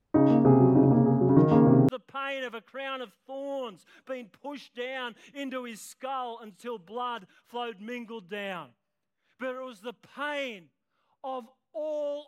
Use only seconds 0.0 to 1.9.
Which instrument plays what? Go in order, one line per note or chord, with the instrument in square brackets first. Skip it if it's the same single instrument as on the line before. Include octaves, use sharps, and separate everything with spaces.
[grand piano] C#3 [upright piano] D#4
[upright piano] A#3
[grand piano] C3 [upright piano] G#4
[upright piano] F#3
[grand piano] C#3 [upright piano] D#4
[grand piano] C3
[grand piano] C#3 [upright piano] A#3
[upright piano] G#4
F#3
[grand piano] C#3
[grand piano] D#3 [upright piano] D#4
[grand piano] C#3 [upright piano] A#3
[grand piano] C3 [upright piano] G#4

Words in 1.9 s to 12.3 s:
the pain of a crown of thorns being pushed down into his skull until blood flowed mingled down. But it was the pain of all